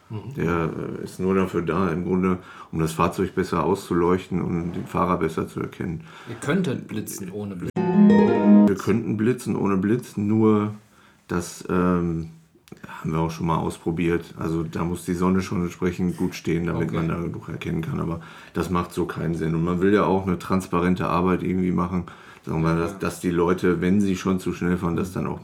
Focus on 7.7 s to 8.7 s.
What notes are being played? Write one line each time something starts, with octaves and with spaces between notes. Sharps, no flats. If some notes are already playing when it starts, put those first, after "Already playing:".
F3 F#4
G#3
B3 A#4
G#4
B3 F4
D#4
G#3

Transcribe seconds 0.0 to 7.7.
Der äh, ist nur dafür da, im Grunde, um das Fahrzeug besser auszuleuchten und den Fahrer besser zu erkennen. Wir könnten blitzen ohne Blitz.